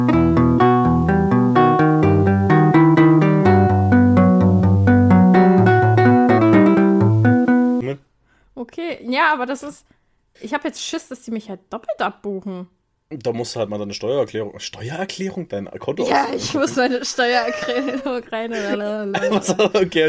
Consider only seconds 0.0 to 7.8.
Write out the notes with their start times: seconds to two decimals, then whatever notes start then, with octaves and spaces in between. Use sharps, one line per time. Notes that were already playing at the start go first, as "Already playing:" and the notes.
Already playing: B2
0.09 D#4
0.13 E2 E4
0.37 B2
0.60 B2 F#4
0.85 E2
1.09 G3
1.31 B2
1.55 D#3 F#4
1.79 D#3
2.03 G2 G4
2.27 G3
2.50 D#3 F#4
2.74 D#3 E4
2.97 D#3 E4
3.21 G3 G4
3.45 G2 F#4
3.69 G2
3.92 B3
4.17 F#3
4.41 G2
4.63 G2
4.87 B3
5.10 F#3
5.34 G3 F#4
5.58 A2
5.66 F#4
5.82 A2
5.97 F#4
6.05 B3
6.29 A2 F#4
6.41 E4
6.53 G3 D#4
6.66 E4
6.77 G3
7.01 A2
7.25 B3
7.48 B3